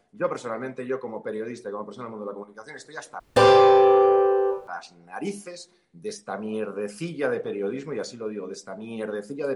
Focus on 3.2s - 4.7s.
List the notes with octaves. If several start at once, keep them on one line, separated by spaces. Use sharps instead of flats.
G4 A4 B4 C5 D5